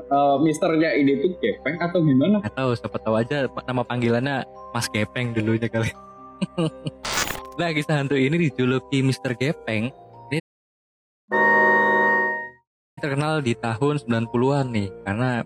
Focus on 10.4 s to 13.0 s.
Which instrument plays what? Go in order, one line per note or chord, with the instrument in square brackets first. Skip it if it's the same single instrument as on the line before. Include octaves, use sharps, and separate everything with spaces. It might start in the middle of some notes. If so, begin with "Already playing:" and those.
[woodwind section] D#2 B2 G#3 F#4 A#5